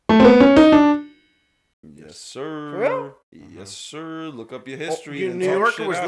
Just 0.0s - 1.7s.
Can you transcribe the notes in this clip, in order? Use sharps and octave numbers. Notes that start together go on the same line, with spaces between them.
A3
C4
B3
C#4
D#4
D4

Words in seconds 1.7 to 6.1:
Yes, sir. For real? Yes, uh-huh. sir. Look up your Oh, history. you- and New talk York was after.